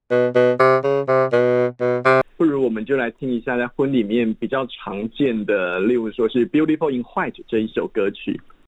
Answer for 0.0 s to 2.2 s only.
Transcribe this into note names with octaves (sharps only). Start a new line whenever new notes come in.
B2
B2
C3
C#3
C3
B2
B2
C3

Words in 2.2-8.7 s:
不如我们就来听一下在婚里面比较常见的，例如说是《Beautiful in White》这一首歌曲。